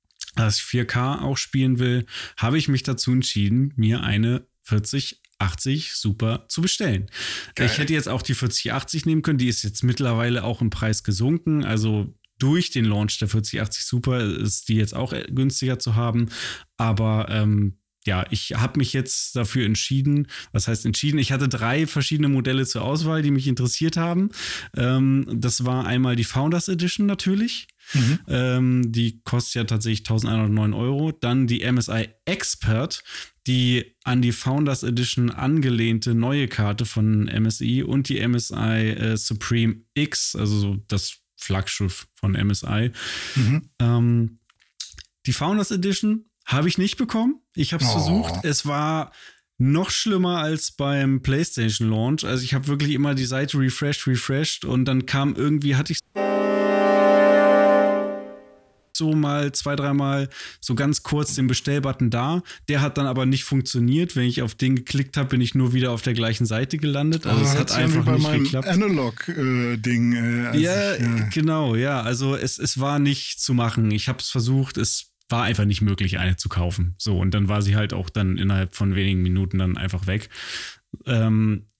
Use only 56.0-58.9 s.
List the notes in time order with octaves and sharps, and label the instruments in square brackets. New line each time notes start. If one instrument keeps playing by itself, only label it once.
[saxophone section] G#3 C4 D4 G4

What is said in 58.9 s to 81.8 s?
so mal zwei, dreimal so ganz kurz den Bestellbutton da. Der hat dann aber nicht funktioniert. Wenn ich auf den geklickt habe, bin ich nur wieder auf der gleichen Seite gelandet. Also oh, es hat einfach nicht geklappt. Analog-Ding. Äh, also ja, ja, genau, ja. Also es, es war nicht zu machen. Ich habe es versucht, es war einfach nicht möglich, eine zu kaufen. So, und dann war sie halt auch dann innerhalb von wenigen Minuten dann einfach weg. Ähm,